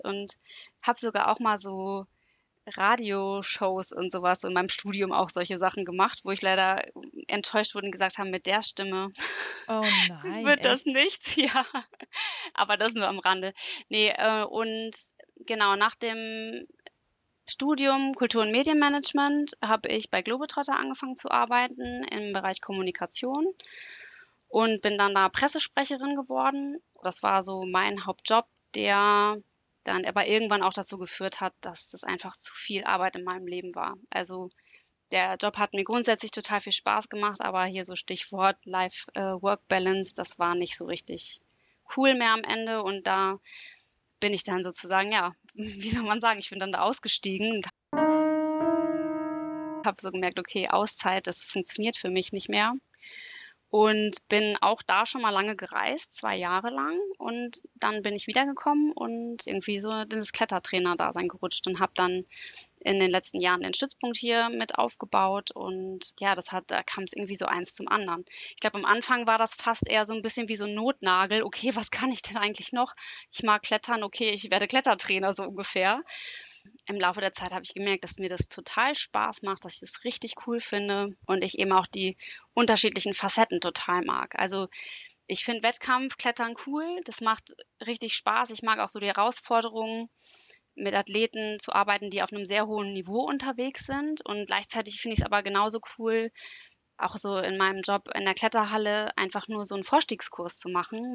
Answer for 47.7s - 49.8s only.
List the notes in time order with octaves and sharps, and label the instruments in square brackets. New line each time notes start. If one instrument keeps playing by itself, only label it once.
[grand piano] D4
D#4
E4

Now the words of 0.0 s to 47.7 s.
und habe sogar auch mal so Radioshows und sowas in meinem Studium auch solche Sachen gemacht, wo ich leider enttäuscht wurde und gesagt habe, mit der Stimme oh nein, das wird echt? das nichts, ja. Aber das nur am Rande. Nee, äh, und genau, nach dem Studium Kultur- und Medienmanagement habe ich bei Globetrotter angefangen zu arbeiten im Bereich Kommunikation und bin dann da Pressesprecherin geworden. Das war so mein Hauptjob, der dann aber irgendwann auch dazu geführt hat, dass das einfach zu viel Arbeit in meinem Leben war. Also der Job hat mir grundsätzlich total viel Spaß gemacht, aber hier so Stichwort Life-Work-Balance, äh, das war nicht so richtig cool mehr am Ende und da bin ich dann sozusagen, ja, wie soll man sagen, ich bin dann da ausgestiegen und